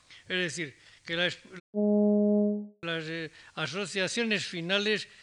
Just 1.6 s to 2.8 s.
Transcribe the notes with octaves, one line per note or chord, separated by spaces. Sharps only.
G#3